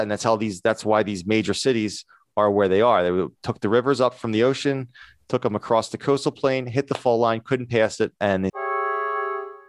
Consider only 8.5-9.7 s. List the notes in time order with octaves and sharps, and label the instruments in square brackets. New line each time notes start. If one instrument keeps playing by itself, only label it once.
[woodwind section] G4 G#4 C#5 E5